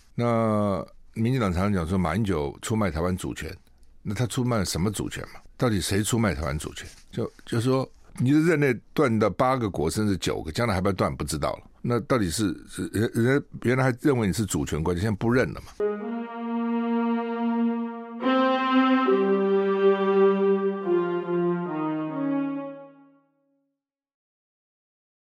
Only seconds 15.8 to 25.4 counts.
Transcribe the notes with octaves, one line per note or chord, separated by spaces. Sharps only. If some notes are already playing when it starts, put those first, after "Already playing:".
Already playing: G#3
A#3
C4
G3 G4
F3 F4
F3 F4
D#3 D#4
C#4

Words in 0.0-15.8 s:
那民进党常常讲说马英九出卖台湾主权，那他出卖了什么主权嘛？到底谁出卖台湾主权？就就是说。你就任内断的八个国，甚至九个，将来还不要断，不知道了。那到底是是人人家原来还认为你是主权国家，现在不认了嘛？